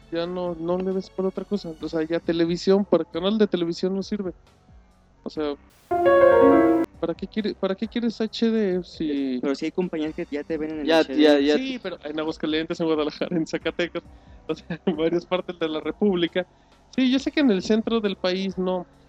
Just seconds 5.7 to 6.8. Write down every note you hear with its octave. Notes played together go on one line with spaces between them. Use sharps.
F4
C#5
C5
A#4
C#4
E4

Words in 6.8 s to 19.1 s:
¿para qué, quiere, ¿para qué quieres HD si... Pero sí hay compañías que ya te ven en el Ya, HD. ya, ya. Sí, pero en Aguascalientes, en Guadalajara, en Zacatecas, o sea, en varias partes de la República. Sí, yo sé que en el centro del país no,